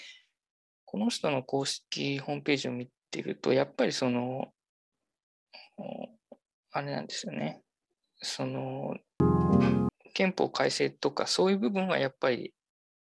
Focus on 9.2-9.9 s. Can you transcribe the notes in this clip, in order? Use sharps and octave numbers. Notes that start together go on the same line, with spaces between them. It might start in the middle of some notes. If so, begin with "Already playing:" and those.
Already playing: F2 C3 D#3 G3 F4 G#4
C3 G3 A#3